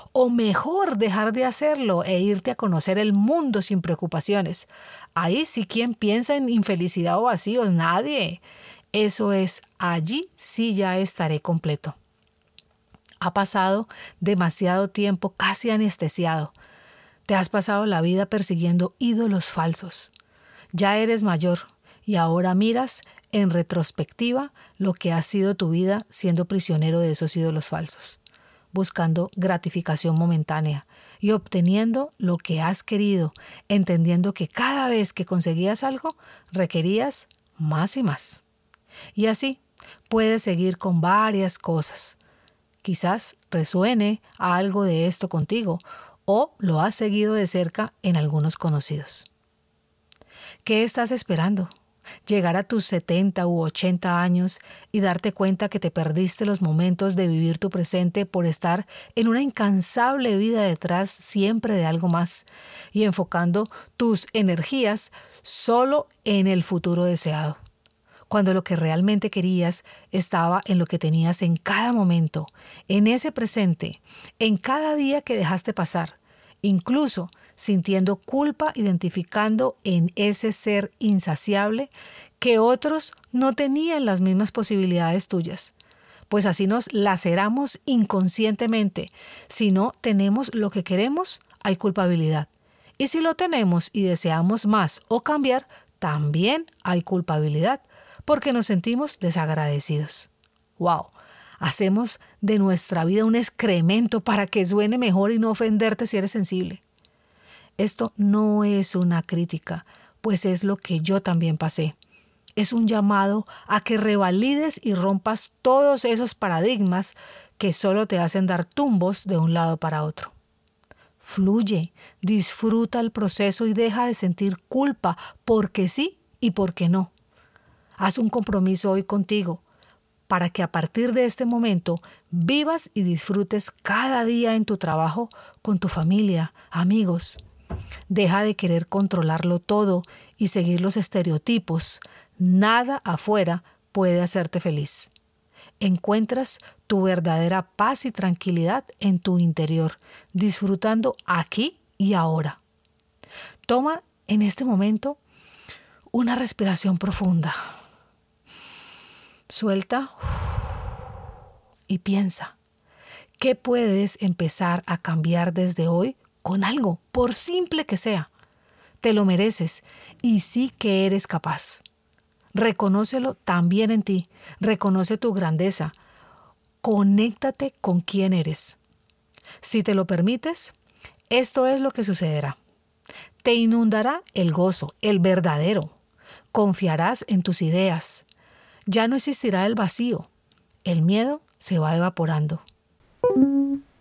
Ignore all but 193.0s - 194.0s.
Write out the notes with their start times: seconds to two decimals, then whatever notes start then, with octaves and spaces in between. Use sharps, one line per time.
193.24 B4
193.30 G4
193.36 C4
193.42 C#4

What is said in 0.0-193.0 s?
o mejor dejar de hacerlo e irte a conocer el mundo sin preocupaciones. Ahí sí quien piensa en infelicidad o vacíos, nadie. Eso es, allí sí ya estaré completo. Ha pasado demasiado tiempo casi anestesiado. Te has pasado la vida persiguiendo ídolos falsos. Ya eres mayor y ahora miras en retrospectiva lo que ha sido tu vida siendo prisionero de esos ídolos falsos, buscando gratificación momentánea y obteniendo lo que has querido, entendiendo que cada vez que conseguías algo requerías más y más. Y así puedes seguir con varias cosas. Quizás resuene algo de esto contigo o lo has seguido de cerca en algunos conocidos. ¿Qué estás esperando? llegar a tus 70 u 80 años y darte cuenta que te perdiste los momentos de vivir tu presente por estar en una incansable vida detrás siempre de algo más y enfocando tus energías solo en el futuro deseado cuando lo que realmente querías estaba en lo que tenías en cada momento, en ese presente, en cada día que dejaste pasar, incluso sintiendo culpa, identificando en ese ser insaciable que otros no tenían las mismas posibilidades tuyas. Pues así nos laceramos inconscientemente. Si no tenemos lo que queremos, hay culpabilidad. Y si lo tenemos y deseamos más o cambiar, también hay culpabilidad, porque nos sentimos desagradecidos. ¡Wow! Hacemos de nuestra vida un excremento para que suene mejor y no ofenderte si eres sensible. Esto no es una crítica, pues es lo que yo también pasé. Es un llamado a que revalides y rompas todos esos paradigmas que solo te hacen dar tumbos de un lado para otro. Fluye, disfruta el proceso y deja de sentir culpa porque sí y porque no. Haz un compromiso hoy contigo para que a partir de este momento vivas y disfrutes cada día en tu trabajo con tu familia, amigos, Deja de querer controlarlo todo y seguir los estereotipos. Nada afuera puede hacerte feliz. Encuentras tu verdadera paz y tranquilidad en tu interior, disfrutando aquí y ahora. Toma en este momento una respiración profunda. Suelta y piensa, ¿qué puedes empezar a cambiar desde hoy con algo, por simple que sea. Te lo mereces y sí que eres capaz. Reconócelo también en ti, reconoce tu grandeza, conéctate con quién eres. Si te lo permites, esto es lo que sucederá. Te inundará el gozo, el verdadero. Confiarás en tus ideas. Ya no existirá el vacío. El miedo se va evaporando.